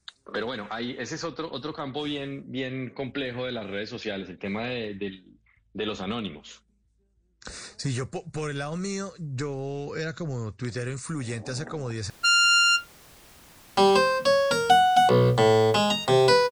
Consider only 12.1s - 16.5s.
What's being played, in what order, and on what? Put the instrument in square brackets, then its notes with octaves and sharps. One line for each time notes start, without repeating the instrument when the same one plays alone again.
[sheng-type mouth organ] F6
[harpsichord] G3
C5
C#5
A#4
F#5
F#5
B1
A2
G#3
A#5
C3
B4